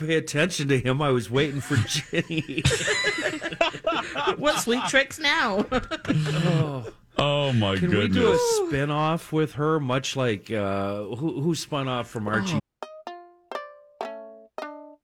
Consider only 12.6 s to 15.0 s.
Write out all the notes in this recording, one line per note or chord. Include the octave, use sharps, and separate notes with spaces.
D#5
F4
C5 D5
A3 B3 C#4
D4 D#5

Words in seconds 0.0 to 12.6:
pay attention to him. I was waiting for Jenny. what sweet tricks now? Oh, my Can goodness. we do a spin off with her, much like uh, who, who spun off from Archie